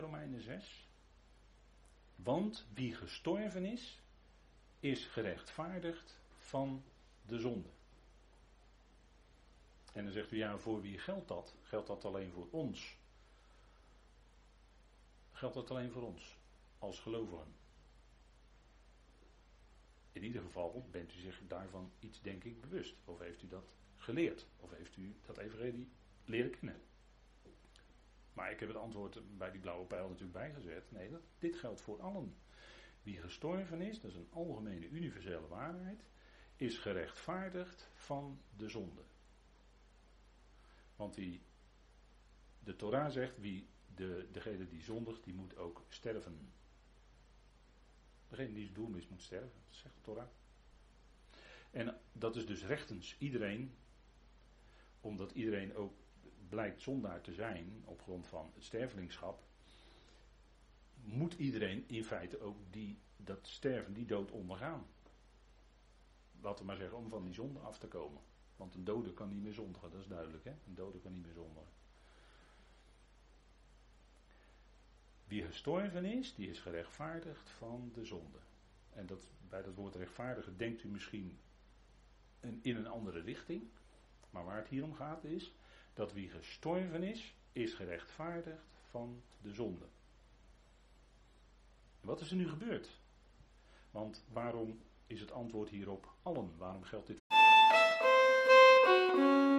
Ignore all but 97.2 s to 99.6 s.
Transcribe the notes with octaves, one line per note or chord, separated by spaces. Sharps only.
A5
E5
C5
C5
F#4
C#4